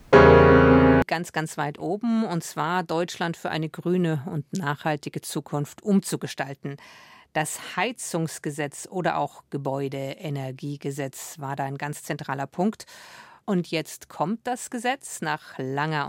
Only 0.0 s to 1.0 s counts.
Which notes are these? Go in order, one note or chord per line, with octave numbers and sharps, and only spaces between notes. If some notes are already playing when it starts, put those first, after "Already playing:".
E2 C#3 G3 C#4 C5
A#4
G4
C4
C4